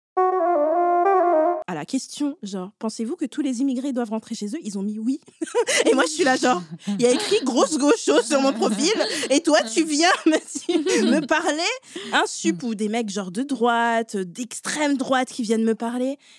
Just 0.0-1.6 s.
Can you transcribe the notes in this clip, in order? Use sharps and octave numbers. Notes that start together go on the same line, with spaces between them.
F#4
F#4
E4
F4
D4
D#4
E4
F4
G4
F#4
E4
F4
D#4
F4